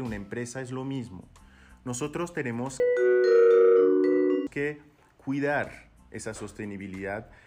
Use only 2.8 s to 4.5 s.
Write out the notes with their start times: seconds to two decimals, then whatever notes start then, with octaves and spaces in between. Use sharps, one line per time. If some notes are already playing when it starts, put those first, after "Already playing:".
Already playing: B4
2.97 F#4
3.24 A#4
3.51 F#4
3.76 D4
4.04 B4
4.30 C#4